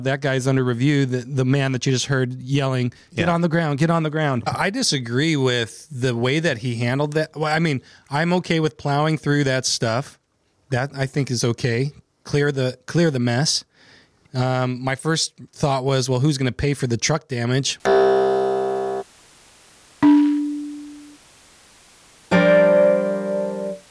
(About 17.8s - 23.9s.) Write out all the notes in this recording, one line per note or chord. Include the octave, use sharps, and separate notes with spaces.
C2
D4
F3 G3 D4 A#4 C5 D5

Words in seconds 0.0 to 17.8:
That guy's under review. The, the man that you just heard yelling, get Yeah. on the ground, get on the ground. I disagree with the way that he handled that. Well, I mean, I'm okay with plowing through that stuff. That I think is okay. Clear the clear the mess. Um, my first thought was, well, who's going to pay for the truck damage?